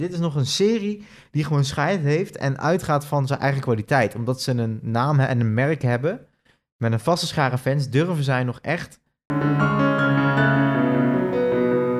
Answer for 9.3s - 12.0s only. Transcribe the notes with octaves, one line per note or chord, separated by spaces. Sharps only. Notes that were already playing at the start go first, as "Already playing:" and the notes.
Already playing: D3 G#3 C#4
D3
G#3 C#6 F6
C#4
C#3 F6 G#6
C#3
A3 F#6 A6
C#4
B2
B2
F#3
B3
B2
B2